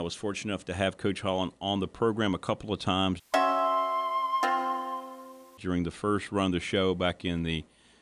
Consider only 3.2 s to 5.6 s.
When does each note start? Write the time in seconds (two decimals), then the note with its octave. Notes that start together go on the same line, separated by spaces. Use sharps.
3.34 C#4 F#4 E5 C6
4.43 C4 F4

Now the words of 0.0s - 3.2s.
I was fortunate enough to have Coach Holland on the program a couple of times